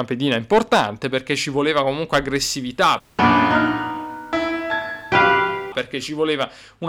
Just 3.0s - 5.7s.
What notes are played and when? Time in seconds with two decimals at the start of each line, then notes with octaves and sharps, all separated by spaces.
3.19 F#2 A#2 B3 D4 D5
3.51 D#4 F6 F#6
4.33 E4
4.70 A5 G#6
5.12 G4 B4 F5 D7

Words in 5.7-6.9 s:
perché ci voleva un